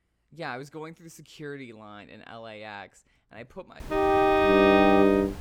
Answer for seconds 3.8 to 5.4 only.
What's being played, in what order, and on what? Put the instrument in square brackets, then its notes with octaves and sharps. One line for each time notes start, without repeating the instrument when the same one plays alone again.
[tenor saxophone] D#4 [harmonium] G4
[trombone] G2